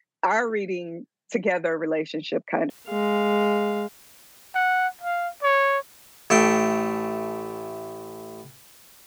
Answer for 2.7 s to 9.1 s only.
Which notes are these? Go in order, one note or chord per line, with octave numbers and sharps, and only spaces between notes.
G#3 F5
F#5
F5
C#5
A1 A3 G5